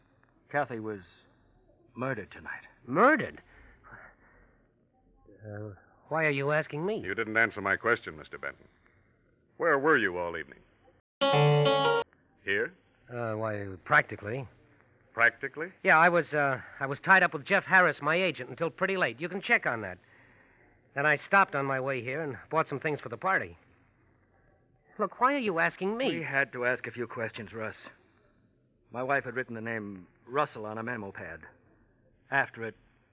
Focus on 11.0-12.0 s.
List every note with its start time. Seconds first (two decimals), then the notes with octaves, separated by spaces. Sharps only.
11.22 C#4
11.33 D3
11.66 C#4
11.85 A#4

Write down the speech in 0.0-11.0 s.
Kathy was murdered tonight. Murdered? Uh, why are you asking me? You didn't answer my question, Mr. Benton. Where were you all evening?